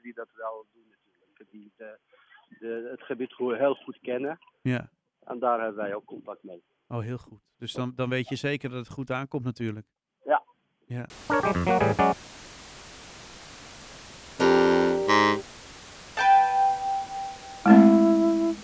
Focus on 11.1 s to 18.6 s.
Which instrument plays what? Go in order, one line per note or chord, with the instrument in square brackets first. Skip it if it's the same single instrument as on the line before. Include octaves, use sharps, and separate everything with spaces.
[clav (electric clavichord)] D4 A#4 C#5
G3 G#3 G4
F2
F#3 A#3 F#4
A2 E3 G3 G#4
F#3 G#3 C#4 F#4 D5
[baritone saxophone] F2 [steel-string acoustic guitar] D4 G4 A#4
[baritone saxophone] G#2
[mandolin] B4 G5 A5
[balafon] G#3 A3 C4 [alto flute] E4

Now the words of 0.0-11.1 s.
die dat wel doen natuurlijk. Die de, het gebied heel goed kennen. Ja. En daar hebben wij ook contact mee. Oh, heel goed. Dus dan, dan weet je zeker dat het goed aankomt natuurlijk. Ja. Ja,